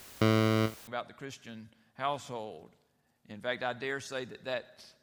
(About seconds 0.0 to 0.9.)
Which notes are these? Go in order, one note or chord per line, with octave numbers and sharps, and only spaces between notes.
A2